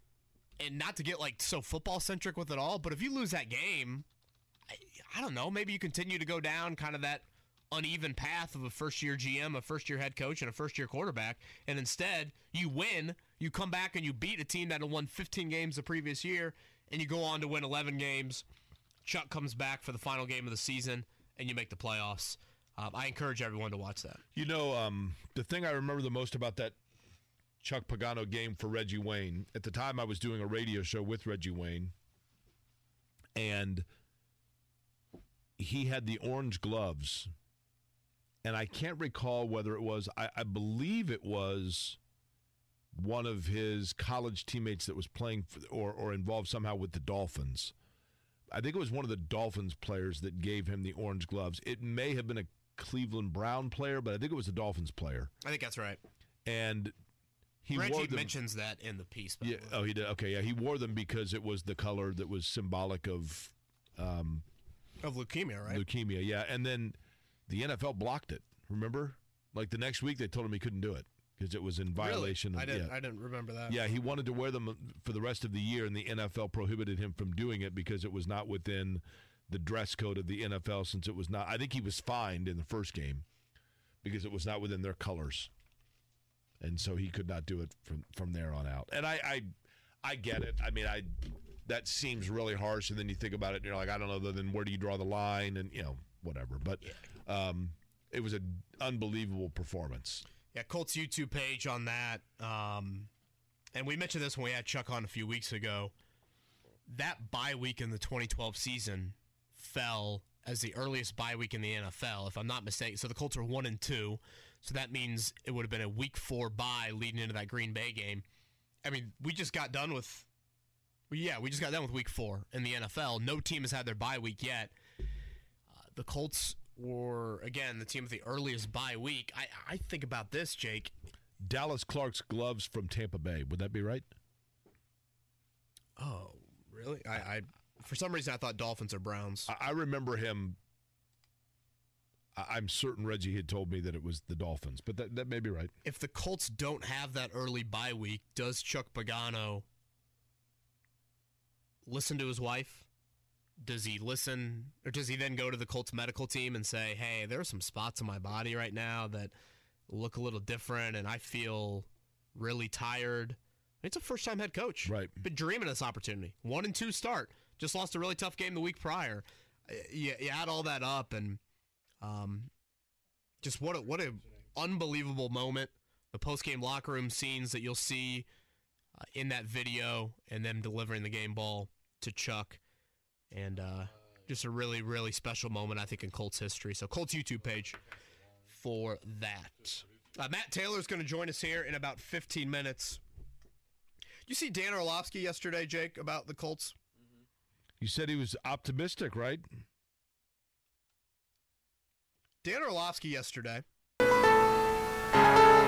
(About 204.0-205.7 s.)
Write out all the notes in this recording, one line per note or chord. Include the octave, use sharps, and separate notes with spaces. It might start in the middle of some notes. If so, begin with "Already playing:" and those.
Already playing: B2 A3 C#4 E4 B4
B5
A4 A5
F#2 C#3 G#3 C#4 A5
G#5
A4 A5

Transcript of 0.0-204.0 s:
And not to get like so football centric with it all, but if you lose that game, I, I don't know, maybe you continue to go down kind of that uneven path of a first year GM, a first year head coach, and a first year quarterback. And instead, you win, you come back and you beat a team that had won 15 games the previous year, and you go on to win 11 games. Chuck comes back for the final game of the season, and you make the playoffs. Um, I encourage everyone to watch that. You know, um, the thing I remember the most about that Chuck Pagano game for Reggie Wayne, at the time I was doing a radio show with Reggie Wayne, and he had the orange gloves. And I can't recall whether it was, I, I believe it was one of his college teammates that was playing for, or, or involved somehow with the Dolphins. I think it was one of the Dolphins players that gave him the orange gloves. It may have been a Cleveland Brown player, but I think it was a Dolphins player. I think that's right. And he Reggie mentions that in the piece. by yeah. the. Oh, he did. Okay. Yeah. He wore them because it was the color that was symbolic of um, Of leukemia, right? leukemia. Yeah. And then the NFL blocked it. Remember? Like the next week, they told him he couldn't do it because it was in violation. Really? I of, didn't. yeah. I didn't remember that. Yeah, he wanted to wear them for the rest of the year, and the NFL prohibited him from doing it because it was not within the dress code of the NFL. Since it was not, I think he was fined in the first game because it was not within their colors, and so he could not do it from from there on out. And I, I, I get it. I mean, I that seems really harsh, and then you think about it, and you're like, I don't know. Then where do you draw the line? And you know, whatever. But um, it was an unbelievable performance. Yeah, Colts YouTube page on that. Um, and we mentioned this when we had Chuck on a few weeks ago. That bye week in the 2012 season fell as the earliest bye week in the NFL, if I'm not mistaken. So the Colts are one and two. So that means it would have been a week four bye leading into that Green Bay game. I mean, we just got done with. Yeah, we just got done with week four in the NFL. No team has had their bye week yet. Uh, the Colts were, again, the team with the earliest bye week. I, I think about this, Jake. Dallas Clark's gloves from Tampa Bay. Would that be right? Oh, really? I, I for some reason I thought Dolphins or Browns. I I remember him. I'm certain Reggie had told me that it was the Dolphins, but that, that may be right. If the Colts don't have that early bye week, does Chuck Pagano listen to his wife? Does he listen, or does he then go to the Colts medical team and say, "Hey, there are some spots on my body right now that look a little different, and I feel really tired." It's a first-time head coach, Right. Been dreaming of this opportunity. One and two start. Just lost a really tough game the week prior. Uh, You, you add all that up, and um, just what a, what a unbelievable moment. The post game locker room scenes that you'll see uh, in that video, and them delivering the game ball to Chuck, and uh, just a really really special moment I think in Colts history. So Colts YouTube page for that. Uh, Matt Taylor's going to join us here in about 15 minutes. You see Dan Orlovsky yesterday, Jake, about the Colts. You said he was optimistic, right? Dan Orlovsky yesterday